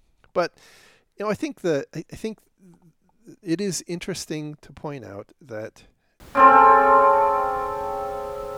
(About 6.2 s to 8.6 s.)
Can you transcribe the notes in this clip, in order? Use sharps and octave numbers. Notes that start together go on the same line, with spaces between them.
C#3 C4 A4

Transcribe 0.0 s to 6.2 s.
But you know, I think the I, I think it is interesting to point out that